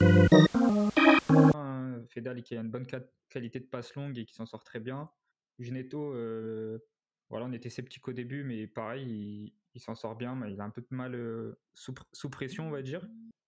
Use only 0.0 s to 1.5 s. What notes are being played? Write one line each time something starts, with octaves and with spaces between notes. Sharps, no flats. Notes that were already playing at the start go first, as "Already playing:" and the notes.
G2 F3 B4
D#3 E3 F#3 D#4 A#6
A#3 C4
G#3
C#4 D#4 E4 D#5 G5 G#5
D#3 C4 C#4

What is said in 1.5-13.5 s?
Hein. Fedal qui a une bonne qualité de passe longue et qui s'en sort très bien. Neto, voilà, on était sceptique au début, mais pareil, il, s'en sort bien. Mais il a un peu de mal sous, sous, pression, on va dire.